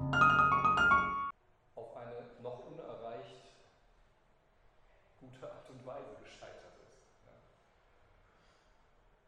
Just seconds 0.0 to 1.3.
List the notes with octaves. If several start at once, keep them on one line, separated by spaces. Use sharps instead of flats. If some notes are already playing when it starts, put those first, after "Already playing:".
Already playing: F#1 F2
F6
D#6
F6
D#6
C#6
D#6
F6
C#6